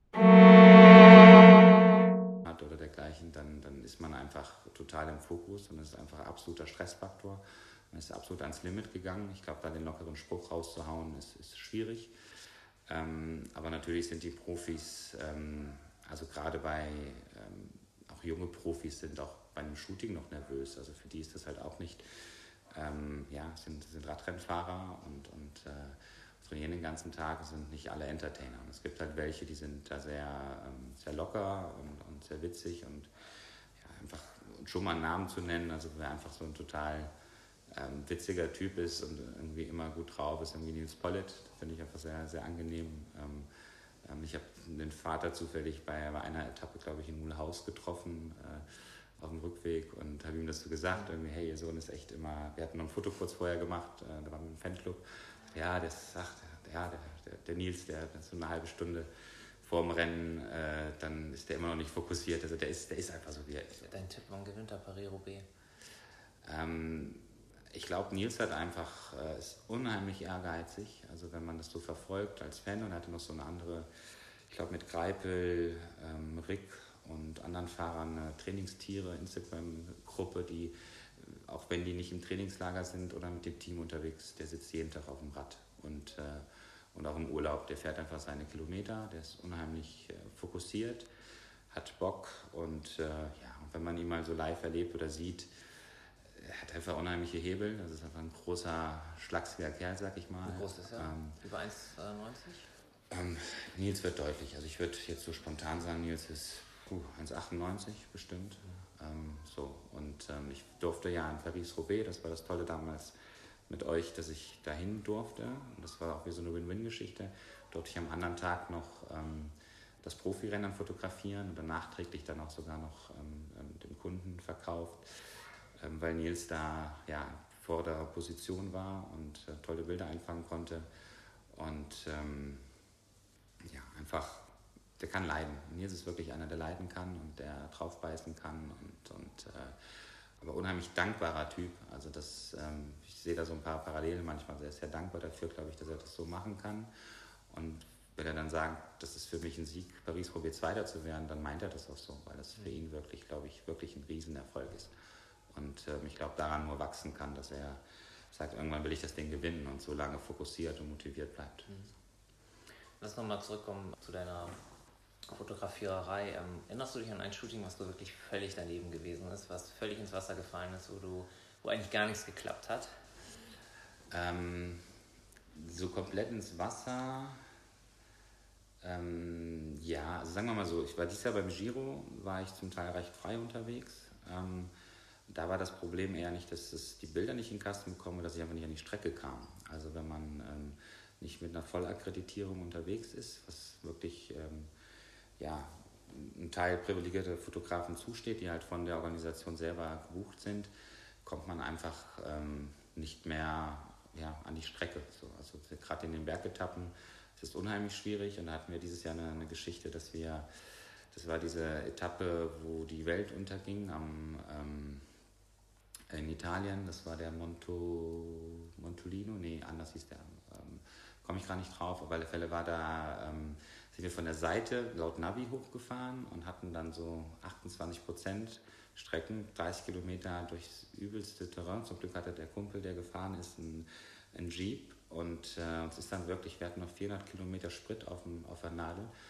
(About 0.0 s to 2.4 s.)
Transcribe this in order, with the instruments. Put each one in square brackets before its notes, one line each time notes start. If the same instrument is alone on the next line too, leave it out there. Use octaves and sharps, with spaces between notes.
[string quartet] F#3 A3 A#3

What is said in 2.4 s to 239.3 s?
hat oder dergleichen, dann, dann ist man einfach total im Fokus und das ist einfach ein absoluter Stressfaktor. Man ist absolut ans Limit gegangen. Ich glaube, da den lockeren Spruch rauszuhauen, ist, ist schwierig. Ähm, aber natürlich sind die Profis, ähm, also gerade bei ähm, auch junge Profis sind auch bei einem Shooting noch nervös. Also für die ist das halt auch nicht, ähm, ja, sind, sind Radrennfahrer und, und äh, trainieren den ganzen Tag, sind nicht alle Entertainer. Und es gibt halt welche, die sind da sehr, ähm, sehr locker und, und sehr witzig und ja, einfach schon mal einen Namen zu nennen, also wer einfach so ein total ähm, witziger Typ ist und irgendwie immer gut drauf ist, irgendwie Nils Pollitt. Finde ich einfach sehr, sehr angenehm. Ähm, ähm, ich habe den Vater zufällig bei, einer Etappe, glaube ich, in Mulhaus getroffen. Äh, auf dem Rückweg und habe ihm das so gesagt, irgendwie, hey, ihr Sohn ist echt immer, wir hatten noch ein Foto kurz vorher gemacht, äh, da waren wir im Fanclub, ja, der sagt, ja, der, der, der Nils, der so eine halbe Stunde vorm Rennen, äh, dann ist der immer noch nicht fokussiert, also der ist, der ist einfach so, wie er ist. Dein Tipp, wann gewinnt der Paris-Roubaix? Ähm, ich glaube, Nils hat einfach, äh, ist unheimlich ehrgeizig. Also wenn man das so verfolgt als Fan und hatte noch so eine andere, ich glaube mit Greipel, ähm, Rick und anderen Fahrern eine Trainingstiere, Instagram-Gruppe, die, äh, auch wenn die nicht im Trainingslager sind oder mit dem Team unterwegs, der sitzt jeden Tag auf dem Rad und, äh, und auch im Urlaub. Der fährt einfach seine Kilometer, der ist unheimlich äh, fokussiert, hat Bock und äh, ja, wenn man ihn mal so live erlebt oder sieht, er hat einfach unheimliche Hebel. Das ist einfach ein großer, schlagsiger Kerl, sag ich mal. Wie groß ist er? Ähm, Über 1,90? Ähm, Nils wird deutlich. Also ich würde jetzt so spontan sagen, Nils ist 1,98 bestimmt. Ähm, so. Und ähm, ich durfte ja in Paris-Roubaix, das war das Tolle damals mit euch, dass ich dahin durfte. Und das war auch wie so eine Win-Win-Geschichte. Durfte ich am anderen Tag noch ähm, das Profirennen fotografieren und dann nachträglich dann auch sogar noch ähm, ähm, dem Kunden verkauft, ähm, weil Nils da ja vor der Position war und äh, tolle Bilder einfangen konnte und ja einfach der kann leiden. Nils ist wirklich einer, der leiden kann und der draufbeißen kann und, und äh, aber unheimlich dankbarer Typ. Also das, ähm, ich sehe da so ein paar Parallelen manchmal. Er ist sehr dankbar dafür, glaube ich, dass er das so machen kann. Und wenn er dann sagt, das ist für mich ein Sieg, Paris probiert Zweiter zu werden, dann meint er das auch so, weil das für ihn wirklich, glaube ich, wirklich ein Riesenerfolg ist. Und ähm, ich glaube, daran nur wachsen kann, dass er sagt, irgendwann will ich das Ding gewinnen und so lange fokussiert und motiviert bleibt. Mhm. Lass nochmal zurückkommen zu deiner Fotografiererei. Ähm, erinnerst du dich an ein Shooting, was so wirklich völlig daneben gewesen ist, was völlig ins Wasser gefallen ist, wo, du, wo eigentlich gar nichts geklappt hat? Ähm, so komplett ins Wasser. Ähm, ja, also sagen wir mal so, ich war dieses Jahr beim Giro, war ich zum Teil recht frei unterwegs. Ähm, da war das Problem eher nicht, dass es die Bilder nicht in den Kasten bekommen, dass ich einfach nicht an die Strecke kam. Also wenn man ähm, nicht mit einer Vollakkreditierung unterwegs ist, was wirklich ähm, ja, ein Teil privilegierter Fotografen zusteht, die halt von der Organisation selber gebucht sind, kommt man einfach ähm, nicht mehr ja, an die Strecke. So, also gerade in den Bergetappen ist es unheimlich schwierig. Und da hatten wir dieses Jahr eine, eine, Geschichte, dass wir, das war diese Etappe, wo die Welt unterging am, ähm, in Italien, das war der Monto, Montolino, nee, anders hieß der, ähm, komme ich gar nicht drauf, auf alle Fälle war da ähm, sind wir von der Seite laut Navi hochgefahren und hatten dann so 28 Prozent Strecken, 30 Kilometer durchs übelste Terrain. Zum Glück hatte der Kumpel, der gefahren ist, einen, einen Jeep und äh, uns ist dann wirklich, wir hatten noch 400 Kilometer Sprit auf, dem, auf der Nadel